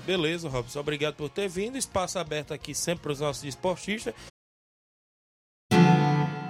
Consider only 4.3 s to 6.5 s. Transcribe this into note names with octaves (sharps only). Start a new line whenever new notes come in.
D3 E3 F3 A3 B3